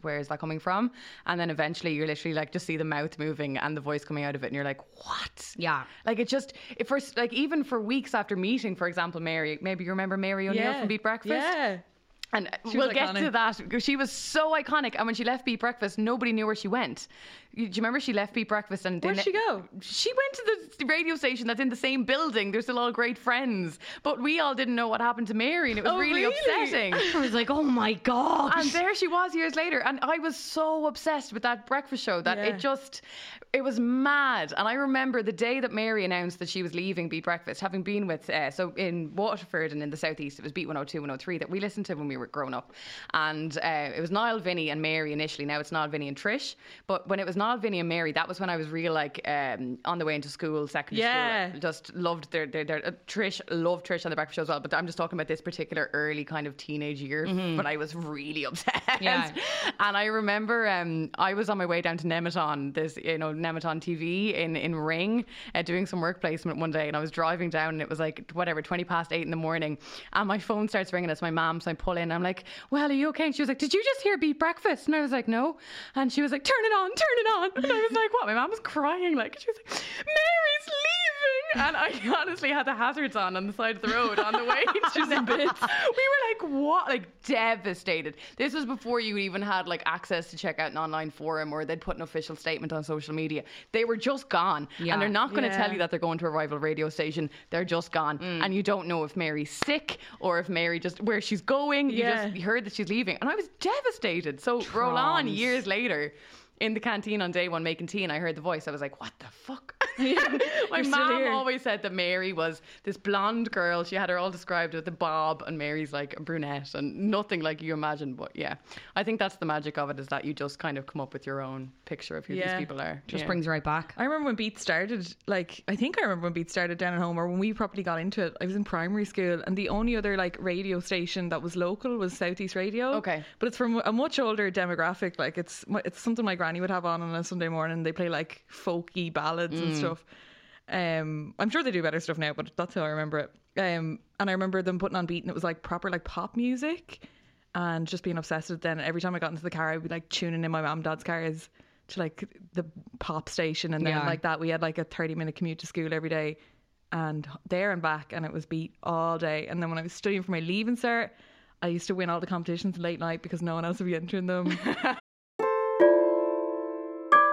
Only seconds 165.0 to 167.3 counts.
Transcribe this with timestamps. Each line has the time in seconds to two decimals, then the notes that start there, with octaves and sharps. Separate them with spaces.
165.39 A4 C5
165.80 E4 F4 D5
167.12 D5 B5 D6 G#6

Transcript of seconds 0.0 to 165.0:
Where is that coming from? And then eventually, you're literally like just see the mouth moving and the voice coming out of it, and you're like, what? Yeah. Like it just it first like even for weeks after meeting, for example, Mary. Maybe you remember Mary O'Neill from Beat Breakfast. Yeah. And was we'll get iconic. to that because she was so iconic. And when she left Beat Breakfast, nobody knew where she went. Do you remember she left Beat Breakfast and Where'd she go? She went to the radio station that's in the same building. They're still all great friends, but we all didn't know what happened to Mary, and it was Oh, really, really? upsetting. I was like, oh my god. And there she was years later. And I was so obsessed with that breakfast show that Yeah. it just, it was mad. And I remember the day that Mary announced that she was leaving Beat Breakfast, having been with, uh, so in Waterford and in the southeast, it was Beat 102, 103 that we listened to when we were growing up. And uh, it was Niall, Vinny, and Mary initially. Now it's Niall, Vinny, and Trish. But when it was Niall, Vinny, and Mary, that was when I was real, like, um, on the way into school, secondary Yeah. school. I Just loved their, their, their uh, Trish, loved Trish on the breakfast show as well. But I'm just talking about this particular early kind of teenage year. But I was really obsessed. Yeah. And I remember um, I was on my way down to Nemeton, this you know Nemeton TV in in Ring, uh, doing some work placement one day, and I was driving down, and it was like whatever twenty past eight in the morning, and my phone starts ringing. It's my mom, so I pull in. I'm like, "Well, are you okay?" And she was like, "Did you just hear Beat Breakfast?" And I was like, "No," and she was like, "Turn it on, turn it on," and I was like, "What?" My mom was crying, like she was like, "Mary's leaving," and I honestly had the hazards on on the side of the road on the way to Nemeton. We were like, "What?" Like devastated. This was before you even had like access to check out an online forum or they'd put an official statement on social media. They were just gone. Yeah. And they're not going to Yeah. tell you that they're going to a rival radio station. They're just gone. Mm. And you don't know if Mary's sick or if Mary just where she's going. You Yeah. just heard that she's leaving. And I was devastated. So roll on years later. In the canteen on day one making tea, and I heard the voice. I was like, "What the fuck?" My You're mom here. always said that Mary was this blonde girl. She had her all described with the bob, and Mary's like a brunette, and nothing like you imagine. But yeah, I think that's the magic of it is that you just kind of come up with your own picture of who Yeah. these people are. Just Yeah. brings you right back. I remember when Beat started, like, I think I remember when Beat started down at home or when we properly got into it. I was in primary school and the only other, like, radio station that was local was Southeast Radio. Okay. But it's from a much older demographic. Like, it's it's something my granny would have on on a Sunday morning. They play, like, folky ballads and mm. Stuff. Um, I'm sure they do better stuff now, but that's how I remember it. Um, and I remember them putting on Beat and it was, like, proper, like, pop music and just being obsessed with it. Then every time I got into the car, I'd be, like, tuning in my mum and dad's cars to like the pop station and then Yeah. like that we had like a 30 minute commute to school every day and there and back and it was beat all day and then when I was studying for my leaving cert I used to win all the competitions late night because no one else would be entering them.